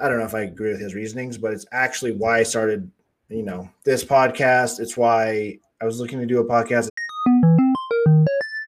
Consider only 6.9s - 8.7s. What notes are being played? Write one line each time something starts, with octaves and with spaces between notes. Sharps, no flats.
A#6
D#6
B3
E3
C4
C6
A#4
D#3
C#5
A6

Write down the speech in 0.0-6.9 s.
I don't know if I agree with his reasonings, but it's actually why I started, you know, this podcast. It's why I was looking to do a podcast.